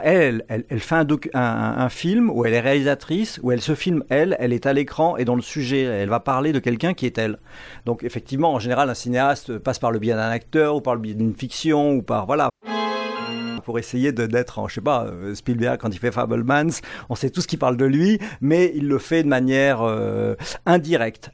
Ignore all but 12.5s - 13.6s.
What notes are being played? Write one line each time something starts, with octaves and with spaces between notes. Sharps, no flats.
A3 B3 G#4 C5 E5 G#5
A#2 A#3 F6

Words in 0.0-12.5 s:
elle, elle, elle fait un, un, un, film où elle est réalisatrice, où elle se filme elle, elle est à l'écran et dans le sujet, elle va parler de quelqu'un qui est elle. Donc effectivement, en général, un cinéaste passe par le biais d'un acteur ou par le biais d'une fiction ou par voilà